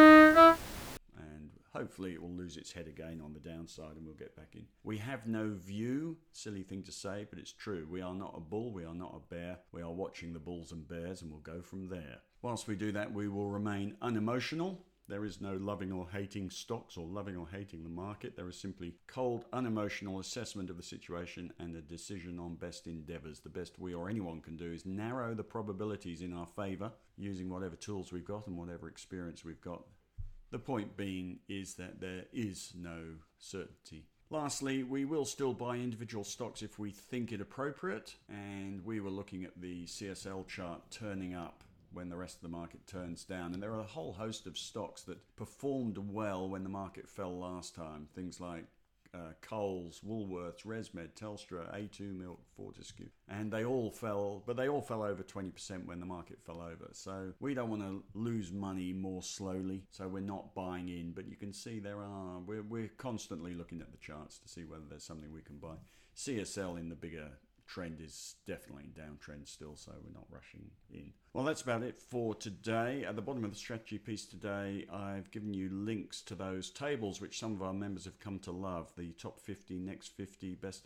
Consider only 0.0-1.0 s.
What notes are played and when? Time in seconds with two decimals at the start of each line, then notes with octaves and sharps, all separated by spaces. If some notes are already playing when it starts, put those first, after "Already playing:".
Already playing: D#4
0.35 E4